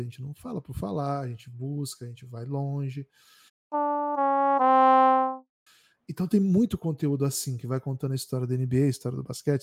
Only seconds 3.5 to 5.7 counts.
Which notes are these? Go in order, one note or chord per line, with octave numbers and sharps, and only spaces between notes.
D4
C#4
C4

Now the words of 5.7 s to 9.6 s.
Então tem muito conteúdo assim que vai contando a história da NBA, história do basquete,